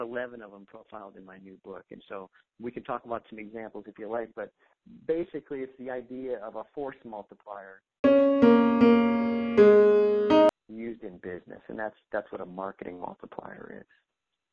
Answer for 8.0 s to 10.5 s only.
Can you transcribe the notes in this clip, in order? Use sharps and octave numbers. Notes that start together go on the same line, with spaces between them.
C#4
A#3
A#3
G#3
D#4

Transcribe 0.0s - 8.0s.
11 of them profiled in my new book. And so we can talk about some examples if you like, but basically it's the idea of a force multiplier